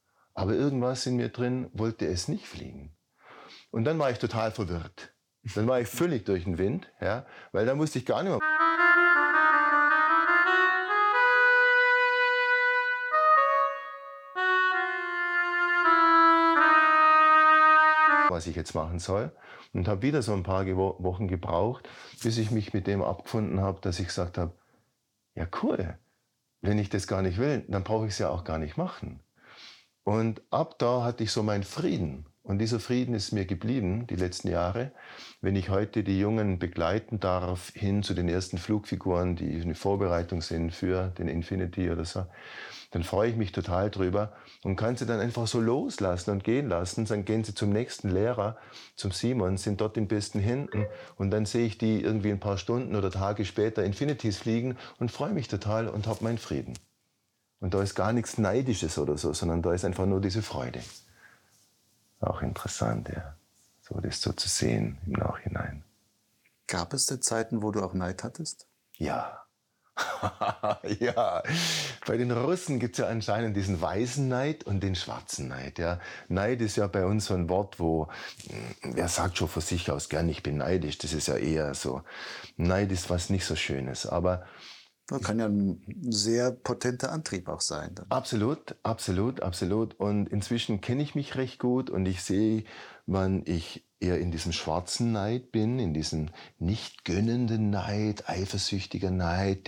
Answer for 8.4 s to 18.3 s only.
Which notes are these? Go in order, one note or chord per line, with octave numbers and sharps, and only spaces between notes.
D#4
E4
F4
F4
D4
D#4
D4
D4
D#4
E4
F4
F#4
G#4
B4
D#5
C#5
F#4
F4
E4
D4
D#4
D4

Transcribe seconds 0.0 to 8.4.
aber irgendwas in mir drin wollte es nicht fliegen. Und dann war ich total verwirrt. Dann war ich völlig durch den Wind, ja, weil da wusste ich gar nicht mehr,